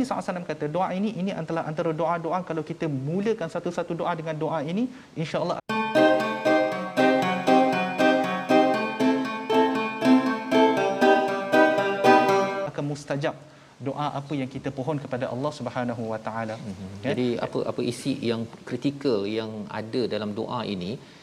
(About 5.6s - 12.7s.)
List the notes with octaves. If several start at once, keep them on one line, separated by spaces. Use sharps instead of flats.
A3
D#4 G4 C5
A3
D#4 G4 C5
F#3
C4 D#4 G4 C5
F#3
C4 D#4 G4 C5
F#3
C4 D#4 G4 C5
F#3
C4 D#4 G4 C5
A3
C4 E4 A4
A3
C4 E4 A4
A3
C4 E4 A4
A3
C4 E4 A4
G3
B3 D#4 G4 B4
G3
B3 D#4 G4 B4
G3
B3 D#4 G4 B4
G3